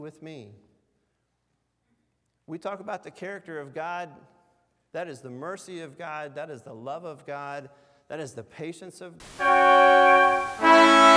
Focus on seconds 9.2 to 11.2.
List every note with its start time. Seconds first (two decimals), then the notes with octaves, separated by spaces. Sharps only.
9.39 C#4 F#4 C#5 G5
10.60 A3 C#4 E4